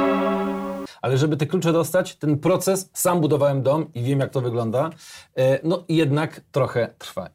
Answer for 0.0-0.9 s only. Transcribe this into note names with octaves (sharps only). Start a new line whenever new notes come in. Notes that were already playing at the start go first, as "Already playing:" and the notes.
Already playing: G3 C#4 C#5 E5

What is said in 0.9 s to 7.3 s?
Ale żeby te klucze dostać, ten proces, sam budowałem dom i wiem, jak to wygląda, e, no jednak trochę trwa.